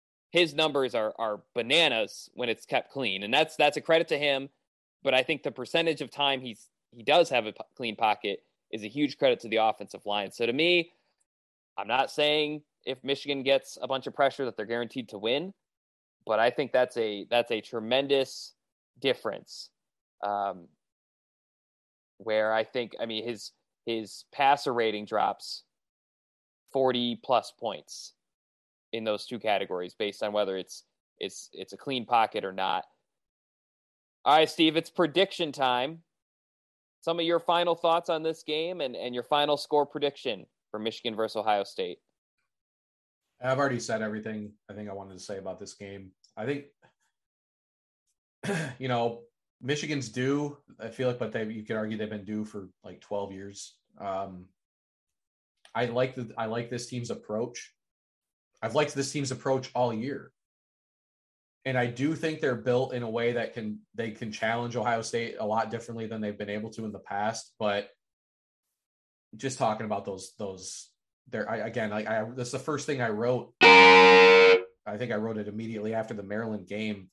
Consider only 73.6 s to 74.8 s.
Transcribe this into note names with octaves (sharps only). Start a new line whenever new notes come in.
F#4 A#4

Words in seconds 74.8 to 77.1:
I think I wrote it immediately after the Maryland game.